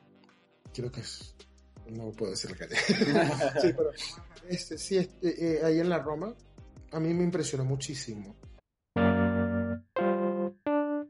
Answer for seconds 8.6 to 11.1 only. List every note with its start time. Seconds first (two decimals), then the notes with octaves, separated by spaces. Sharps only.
8.96 F#2 A#3 D5 F6 A6
9.96 G3 F4 C5
10.67 D4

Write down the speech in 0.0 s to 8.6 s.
Creo que es, no puedo decir la calle. sí, pero, este, sí, este, eh, ahí en la Roma, a mí me impresionó muchísimo.